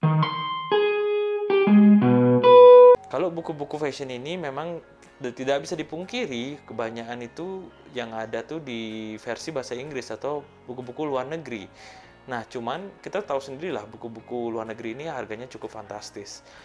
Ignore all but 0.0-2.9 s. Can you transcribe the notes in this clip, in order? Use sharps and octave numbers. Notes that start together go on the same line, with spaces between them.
D#3
C6
G#4
G4
G#3
B2
B4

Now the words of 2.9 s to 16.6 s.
kalau buku-buku fashion ini memang tidak bisa dipungkiri kebanyakan itu yang ada tuh di versi bahasa Inggris atau buku-buku luar negeri. Nah, cuman kita tahu sendirilah buku-buku luar negeri ini harganya cukup fantastis.